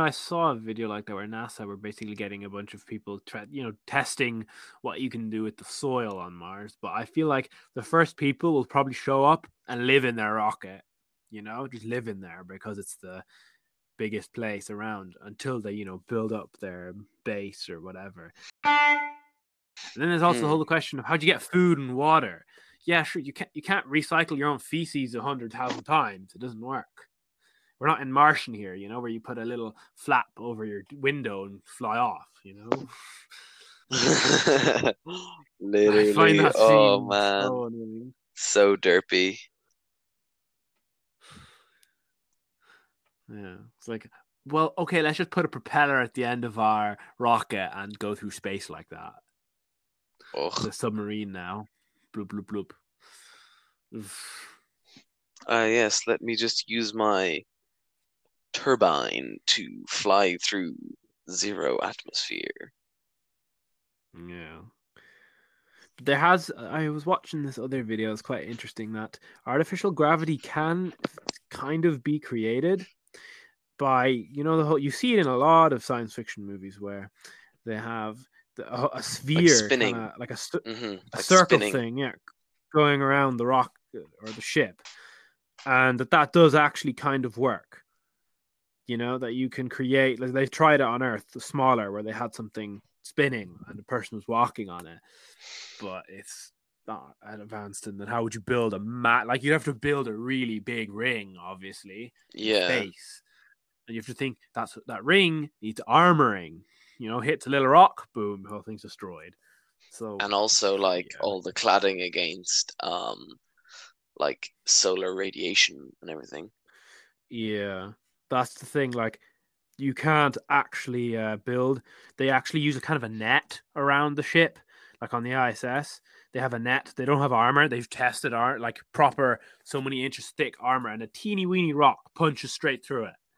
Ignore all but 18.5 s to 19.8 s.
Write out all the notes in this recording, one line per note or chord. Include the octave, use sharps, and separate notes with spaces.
D4